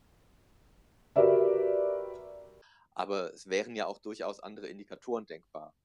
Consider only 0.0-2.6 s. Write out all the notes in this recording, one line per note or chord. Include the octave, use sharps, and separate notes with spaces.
F#4 G4 A#4 B4 D5 E5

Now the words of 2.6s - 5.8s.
Aber es wären ja auch durchaus andere Indikatoren denkbar.